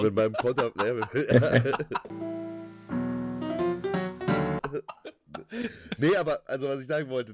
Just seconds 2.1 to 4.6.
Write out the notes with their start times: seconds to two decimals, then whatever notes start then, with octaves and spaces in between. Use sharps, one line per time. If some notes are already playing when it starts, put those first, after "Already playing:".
Already playing: A2 E3 G3
2.21 E4
2.89 E2 B2 F#3
3.41 D#4
3.50 E4
3.59 F3 F4
3.84 G4
3.94 F#3 F#4
4.21 F#4
4.28 D#2 D3 F#3 G3 G4